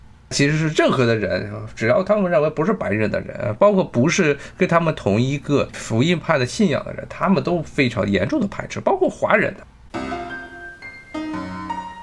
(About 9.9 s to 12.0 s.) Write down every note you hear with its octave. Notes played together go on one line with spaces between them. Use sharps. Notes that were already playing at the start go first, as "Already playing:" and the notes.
C2
F4
G6
C7
D#4
F#2
A#5